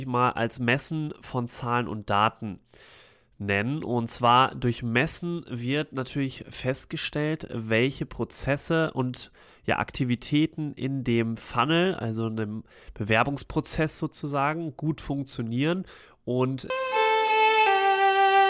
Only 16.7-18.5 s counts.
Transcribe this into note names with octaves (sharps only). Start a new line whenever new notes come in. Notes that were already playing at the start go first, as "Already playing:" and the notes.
Already playing: C5
A4
A4
G4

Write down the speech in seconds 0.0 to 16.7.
ich mal als Messen von Zahlen und Daten nennen. Und zwar durch Messen wird natürlich festgestellt, welche Prozesse und ja, Aktivitäten in dem Funnel, also in dem Bewerbungsprozess sozusagen, gut funktionieren und